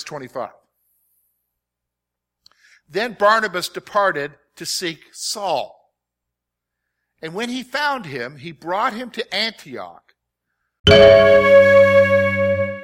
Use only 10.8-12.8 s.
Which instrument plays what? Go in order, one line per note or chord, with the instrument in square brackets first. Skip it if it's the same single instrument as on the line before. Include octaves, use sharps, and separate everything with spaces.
[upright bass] G2 [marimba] G#4 E5 [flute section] C#5